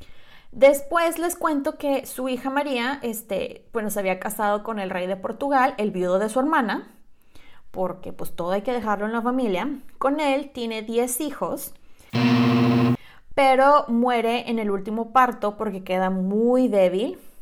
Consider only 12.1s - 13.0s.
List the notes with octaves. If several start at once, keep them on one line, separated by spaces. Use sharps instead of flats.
B2 A#3